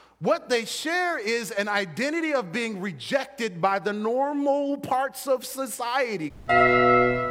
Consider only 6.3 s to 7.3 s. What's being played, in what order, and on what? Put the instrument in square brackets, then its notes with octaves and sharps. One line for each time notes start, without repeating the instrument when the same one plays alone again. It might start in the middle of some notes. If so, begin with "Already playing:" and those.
[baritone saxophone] B2 [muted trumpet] E5 [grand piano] F5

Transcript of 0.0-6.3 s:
What they share is an identity of being rejected by the normal parts of society,